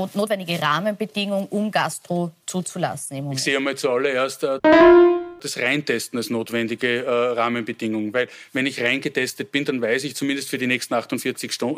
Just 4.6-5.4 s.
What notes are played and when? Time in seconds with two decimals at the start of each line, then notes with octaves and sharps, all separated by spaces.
4.64 D#4
4.72 E4
4.80 F4